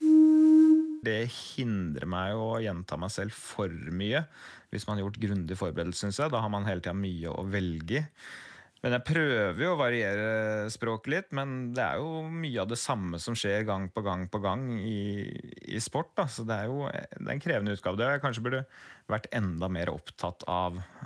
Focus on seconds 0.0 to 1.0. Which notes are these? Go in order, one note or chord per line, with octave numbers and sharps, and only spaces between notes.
D#4